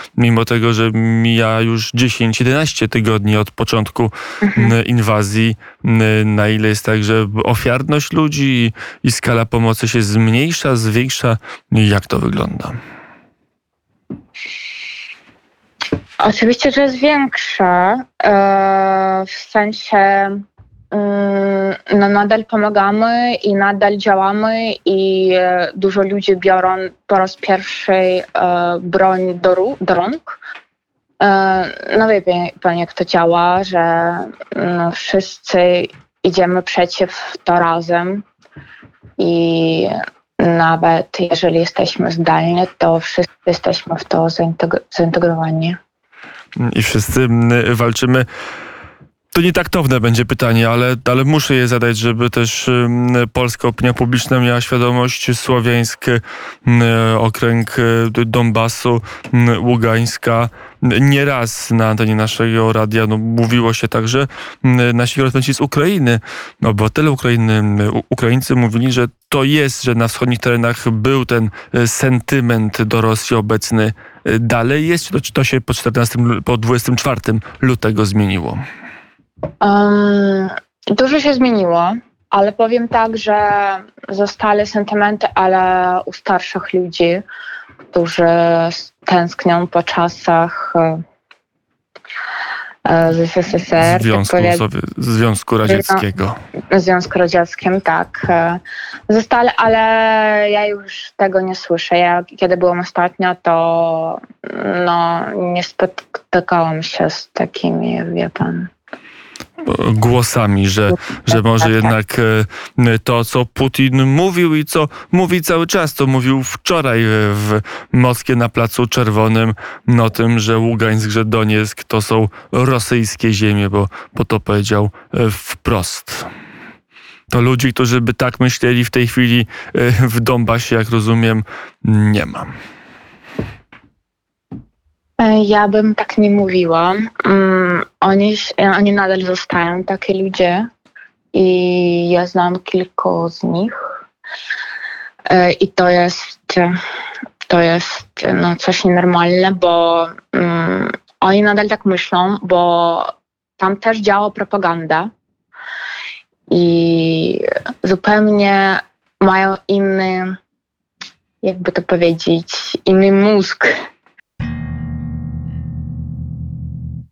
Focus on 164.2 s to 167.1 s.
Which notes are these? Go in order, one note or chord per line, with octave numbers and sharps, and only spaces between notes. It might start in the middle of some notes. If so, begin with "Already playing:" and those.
E1 D#2 A#3